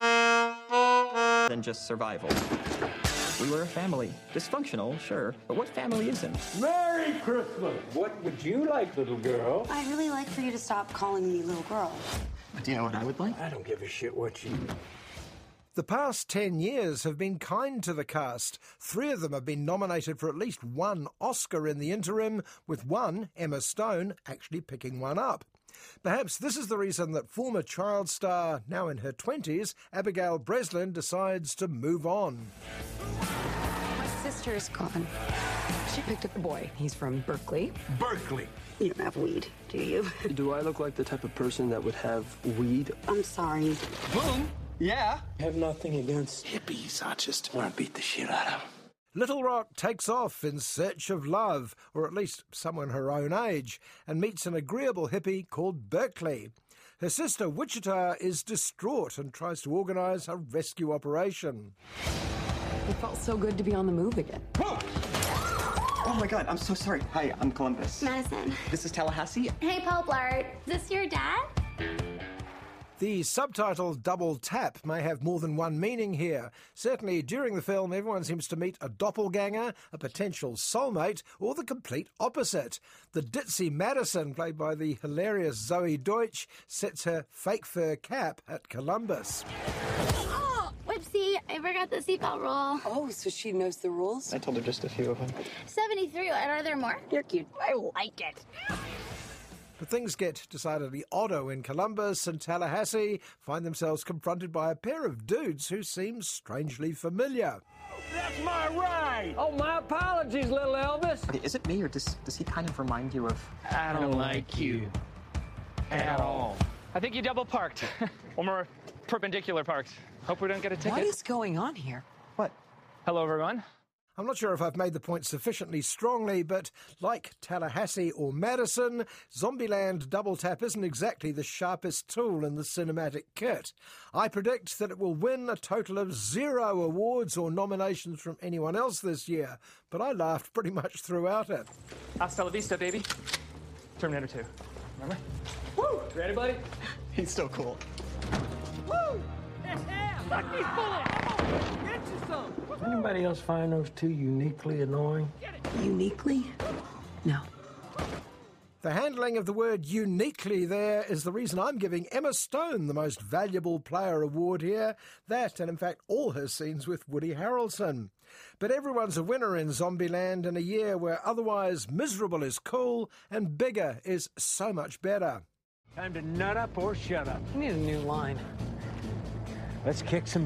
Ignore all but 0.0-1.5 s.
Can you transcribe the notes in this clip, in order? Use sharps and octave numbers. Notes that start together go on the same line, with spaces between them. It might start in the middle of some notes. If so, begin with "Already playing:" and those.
Already playing: A#3
B3
A#3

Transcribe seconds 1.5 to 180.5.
than just survival. We were a family. Dysfunctional, sure, but what family isn't? Merry Christmas! What would you like, little girl? I'd really like for you to stop calling me little girl. But Do you know what I would like? I don't give a shit what you. The past 10 years have been kind to the cast. Three of them have been nominated for at least one Oscar in the interim, with one, Emma Stone, actually picking one up. Perhaps this is the reason that former child star, now in her 20s, Abigail Breslin decides to move on. My sister is gone. She picked up the boy. He's from Berkeley. Berkeley. You don't have weed, do you? Do I look like the type of person that would have weed? I'm sorry. Boom! Yeah. I have nothing against Hippies, I just want to beat the shit out of them. Little Rock takes off in search of love, or at least someone her own age, and meets an agreeable hippie called Berkeley. Her sister Wichita is distraught and tries to organize a rescue operation. It felt so good to be on the move again. Oh my god, I'm so sorry. Hi, I'm Columbus. Madison. This is Tallahassee. Hey, Paul Blart. Is this your dad? The subtitle double tap may have more than one meaning here. Certainly, during the film, everyone seems to meet a doppelganger, a potential soulmate, or the complete opposite. The ditzy Madison, played by the hilarious Zoey Deutch, sets her fake fur cap at Columbus. Whoops. Oopsie, I forgot the seatbelt rule. Oh, so she knows the rules? I told her just a few of them. 73, are there more? You're cute. I like it. But things get decidedly odder when Columbus and Tallahassee find themselves confronted by a pair of dudes who seem strangely familiar. That's my ride! Oh, my apologies, little Elvis. Is it me, or does, does he kind of remind you of. I don't like you at all. I think you double parked. One more perpendicular parked. Hope we don't get a ticket. What is going on here? What? Hello, everyone. I'm not sure if I've made the point sufficiently strongly, but like Tallahassee or Madison, Zombieland Double Tap isn't exactly the sharpest tool in the cinematic kit. I predict that it will win a total of zero awards or nominations from anyone else this year, but I laughed pretty much throughout it. Hasta la vista, baby. Terminator 2. Remember? Woo! Ready, buddy? He's so cool. Woo! Suck these bullets! Come! Get you some! Anybody else find those two uniquely annoying? Uniquely? No. The handling of the word uniquely there is the reason I'm giving Emma Stone the most valuable player award here. That, and in fact, all her scenes with Woody Harrelson. But everyone's a winner in Zombieland in a year where otherwise miserable is cool and bigger is so much better. Time to nut up or shut up. I need a new line. Let's kick some